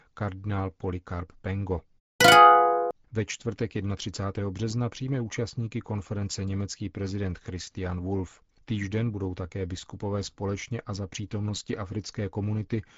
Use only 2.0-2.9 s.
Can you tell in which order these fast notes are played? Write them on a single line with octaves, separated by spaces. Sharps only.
B4 F4 F#5 G#4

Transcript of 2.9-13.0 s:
Ve čtvrtek 31. března přijme účastníky konference německý prezident Christian Wolf. Týžden budou také biskupové společně a za přítomnosti africké komunity